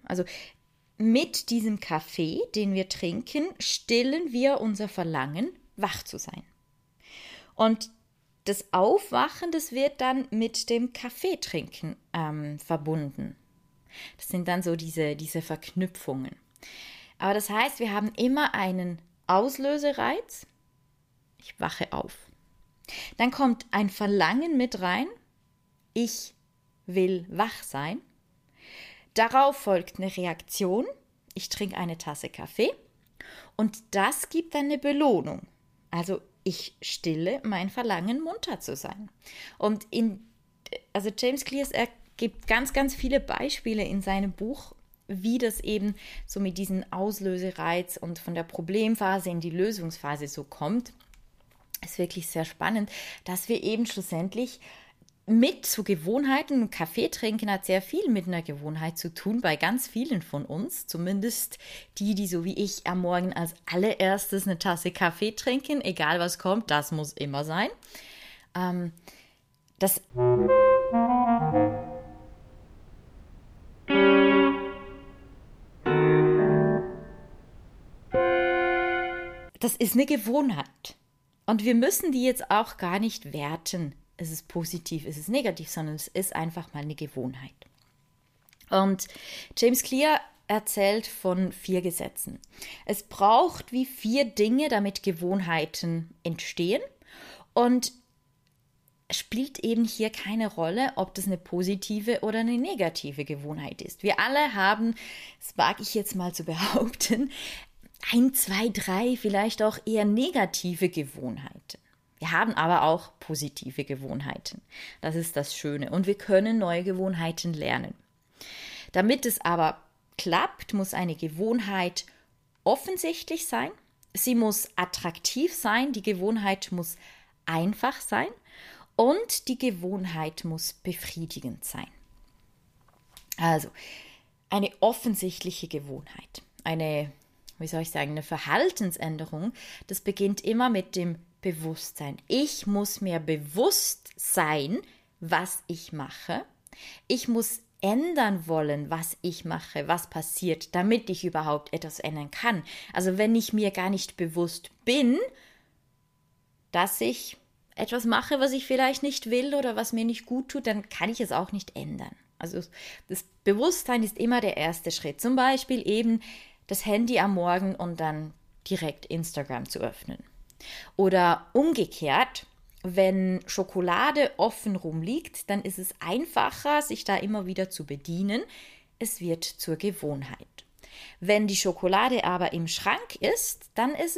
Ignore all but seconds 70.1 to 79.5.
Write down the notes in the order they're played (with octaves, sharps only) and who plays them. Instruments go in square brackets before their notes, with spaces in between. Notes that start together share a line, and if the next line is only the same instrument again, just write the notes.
[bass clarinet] B2
C#2
C5
A#3
B3
A#3
D#3
G#2
[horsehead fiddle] G3 [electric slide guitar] C#4
[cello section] D#3 [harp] B3 C4 F#4 [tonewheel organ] A4 A#4
[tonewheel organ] G3 A3
[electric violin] F4 [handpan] C5 [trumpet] F#5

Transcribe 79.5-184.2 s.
das ist eine Gewohnheit. Und wir müssen die jetzt auch gar nicht werten. Es ist positiv, es ist negativ, sondern es ist einfach mal eine Gewohnheit. Und James Clear erzählt von vier Gesetzen. Es braucht wie vier Dinge, damit Gewohnheiten entstehen. Und spielt eben hier keine Rolle, ob das eine positive oder eine negative Gewohnheit ist. Wir alle haben, das wage ich jetzt mal zu behaupten, ein, zwei, drei, vielleicht auch eher negative Gewohnheiten. Wir haben aber auch positive Gewohnheiten. Das ist das Schöne. Und wir können neue Gewohnheiten lernen. Damit es aber klappt, muss eine Gewohnheit offensichtlich sein. Sie muss attraktiv sein. Die Gewohnheit muss einfach sein. Und die Gewohnheit muss befriedigend sein. Also, eine offensichtliche Gewohnheit. Eine, wie soll ich sagen, eine Verhaltensänderung. Das beginnt immer mit dem Bewusstsein. Ich muss mir bewusst sein, was ich mache. Ich muss ändern wollen, was ich mache, was passiert, damit ich überhaupt etwas ändern kann. Also wenn ich mir gar nicht bewusst bin, dass ich etwas mache, was ich vielleicht nicht will oder was mir nicht gut tut, dann kann ich es auch nicht ändern. Also das Bewusstsein ist immer der erste Schritt. Zum Beispiel eben das Handy am Morgen und dann direkt Instagram zu öffnen. Oder umgekehrt, wenn Schokolade offen rumliegt, dann ist es einfacher, sich da immer wieder zu bedienen. Es wird zur Gewohnheit. Wenn die Schokolade aber im Schrank ist, dann ist